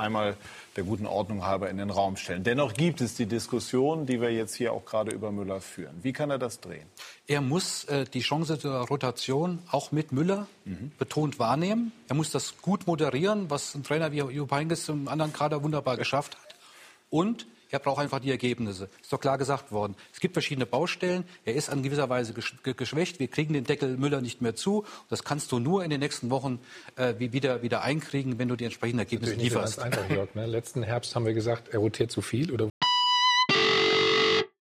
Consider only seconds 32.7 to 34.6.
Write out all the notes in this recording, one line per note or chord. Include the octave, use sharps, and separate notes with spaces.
B5
G4 A4